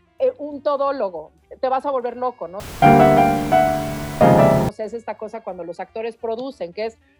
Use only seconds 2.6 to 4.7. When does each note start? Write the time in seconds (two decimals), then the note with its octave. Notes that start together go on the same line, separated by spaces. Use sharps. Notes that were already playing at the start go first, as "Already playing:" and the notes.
2.82 D2 D3 G3 A#3 F5 G5
3.00 E5 F#5
3.17 F5 G5
3.52 E5 F#5
4.21 F1 D#2 C#3 F3 G#3 D#5 F5
4.38 D5 E5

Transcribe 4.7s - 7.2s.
O sea, es esta cosa cuando los actores producen, que es